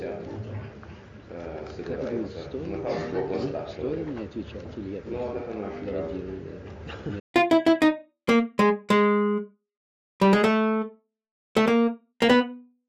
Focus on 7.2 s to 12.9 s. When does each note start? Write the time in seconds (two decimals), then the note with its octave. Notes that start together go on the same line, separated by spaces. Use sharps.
7.36 F4
7.51 E4
7.66 E4
7.82 D#4
8.29 A#3
8.59 G#3
8.90 G#3
10.21 G3
10.33 G#3
10.44 A3
11.57 A3
11.68 A#3
12.22 A#3
12.30 B3